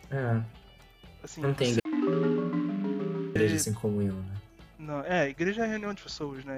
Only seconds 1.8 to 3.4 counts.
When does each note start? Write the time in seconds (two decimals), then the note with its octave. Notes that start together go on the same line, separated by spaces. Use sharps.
1.85 D#4
1.93 B3 D4
2.02 E3 G4
2.13 G#4
2.23 B3 G#4
2.38 F3
2.53 D4
2.69 G3
2.84 C#4 G#4
2.99 E3 G4
3.15 C#4 G4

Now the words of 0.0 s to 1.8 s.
É. Assim, não tem você...